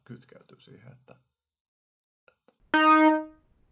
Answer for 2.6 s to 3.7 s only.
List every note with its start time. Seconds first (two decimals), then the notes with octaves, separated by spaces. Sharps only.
2.74 D#4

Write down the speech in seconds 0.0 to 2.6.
kytkeytyy siihen, että, että